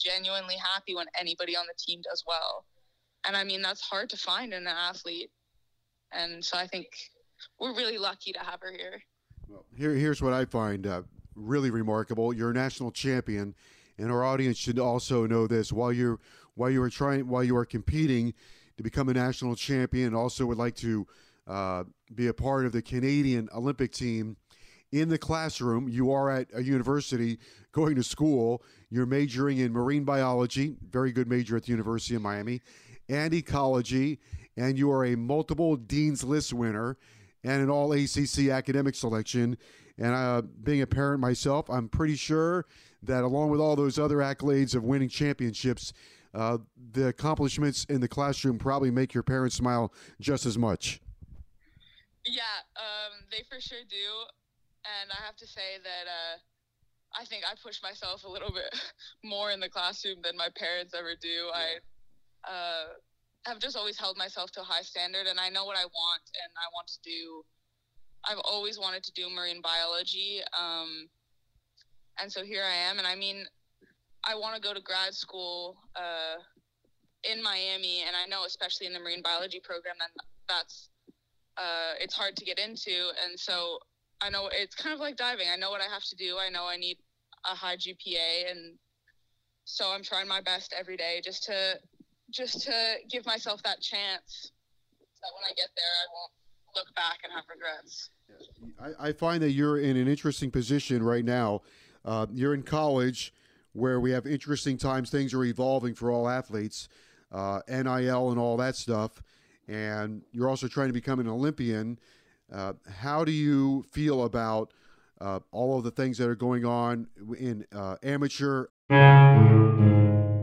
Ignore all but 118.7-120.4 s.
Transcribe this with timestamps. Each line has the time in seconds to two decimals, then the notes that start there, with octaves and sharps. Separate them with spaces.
118.91 C#3
119.34 A2
119.78 G#2